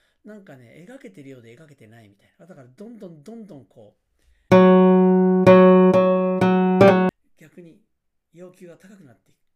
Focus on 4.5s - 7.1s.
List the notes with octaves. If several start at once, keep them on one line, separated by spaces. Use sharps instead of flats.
F#3
F#3
F#3
F#3
G3
F#3